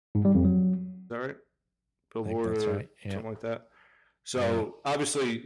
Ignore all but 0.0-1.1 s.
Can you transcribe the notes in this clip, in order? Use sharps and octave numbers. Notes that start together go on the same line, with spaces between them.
G#2
G3
F2
F#3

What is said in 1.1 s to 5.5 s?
that right? Billboard that's or right, yeah. something like that. So obviously,